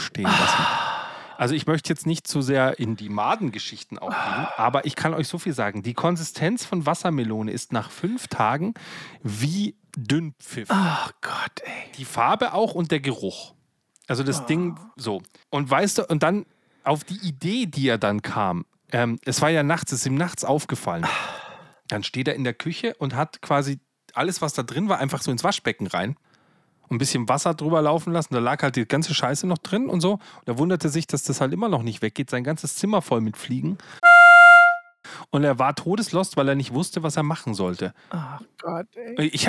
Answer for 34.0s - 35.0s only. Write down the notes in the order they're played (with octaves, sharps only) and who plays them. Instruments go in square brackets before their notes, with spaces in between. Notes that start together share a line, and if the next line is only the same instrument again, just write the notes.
[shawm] F5